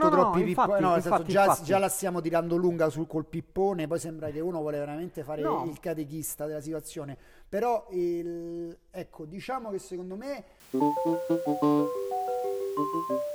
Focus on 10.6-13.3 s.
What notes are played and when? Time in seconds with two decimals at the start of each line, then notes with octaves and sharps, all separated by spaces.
10.73 C3
10.80 D3 A5
10.97 C5
11.05 E3
11.13 C5
11.29 E3 C5
11.46 D3 F#5
11.62 D3 C6
11.79 B4
11.95 G4
12.11 F#5
12.28 B4
12.44 G4
12.60 G4
12.77 D3 C6
12.93 E3 C6
13.09 C3 D5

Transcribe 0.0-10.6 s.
no, no, no, troppi infatti, pipponi. No, senso, infatti, già, infatti. già la stiamo tirando lunga sul col pippone, poi sembra che uno vuole veramente fare No. il catechista della situazione. Però, il- ecco, diciamo che secondo me